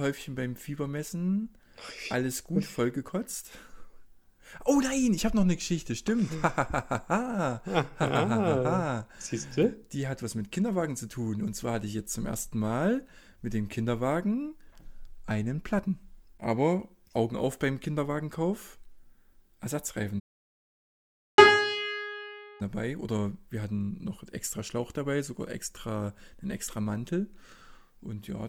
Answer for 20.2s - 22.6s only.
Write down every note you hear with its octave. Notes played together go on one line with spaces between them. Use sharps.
G#4